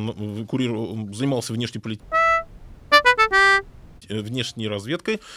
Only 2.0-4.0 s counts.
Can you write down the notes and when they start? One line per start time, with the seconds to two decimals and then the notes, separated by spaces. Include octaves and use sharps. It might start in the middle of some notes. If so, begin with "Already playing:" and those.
2.13 E5
2.92 D5
3.06 B4
3.19 A4
3.32 G4